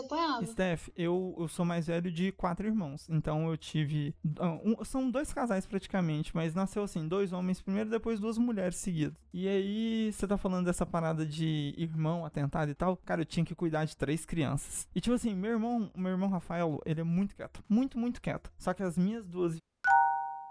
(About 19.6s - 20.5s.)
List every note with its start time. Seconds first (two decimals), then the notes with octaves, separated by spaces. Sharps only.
19.84 F#6
19.87 G5
19.90 A#5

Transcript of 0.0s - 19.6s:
apanhavam. Steph, eu, eu sou mais velho de quatro irmãos. Então eu tive. ah, um- são dois casais praticamente, mas nasceu assim: dois homens primeiro, depois duas mulheres seguidas. E aí, você tá falando dessa parada de irmão atentado e tal. Cara, eu tinha que cuidar de três crianças. E tipo assim, meu irmão, meu irmão Rafael, ele é muito quieto. Muito, muito quieto. Só que as minhas duas